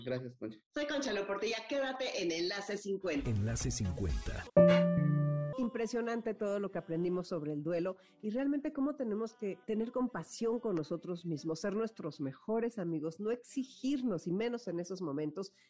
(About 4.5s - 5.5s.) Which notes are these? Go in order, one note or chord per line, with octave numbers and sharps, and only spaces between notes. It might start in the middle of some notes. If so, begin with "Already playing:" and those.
F3 D5
D3